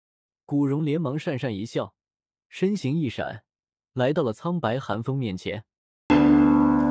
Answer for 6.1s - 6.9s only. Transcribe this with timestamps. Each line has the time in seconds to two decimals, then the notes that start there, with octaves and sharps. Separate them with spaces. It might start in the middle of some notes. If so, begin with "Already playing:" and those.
Already playing: D2 D3 B3 D4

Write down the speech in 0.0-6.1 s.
古荣连忙讪讪一笑，身形一闪，来到了苍白寒风面前。